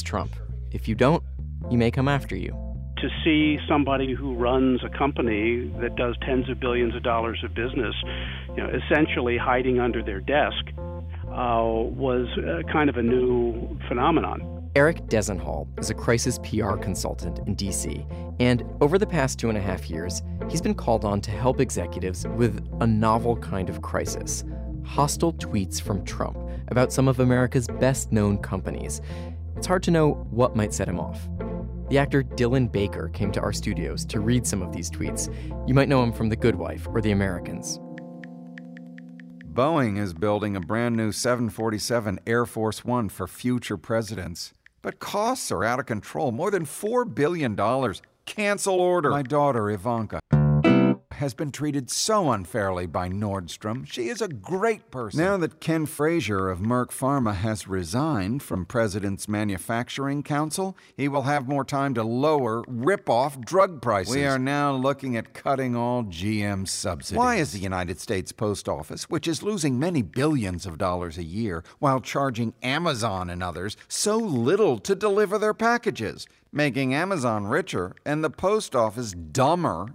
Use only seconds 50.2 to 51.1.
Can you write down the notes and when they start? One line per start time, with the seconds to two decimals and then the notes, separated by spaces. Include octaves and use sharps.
50.33 D2
50.64 C3 G3 B3 E4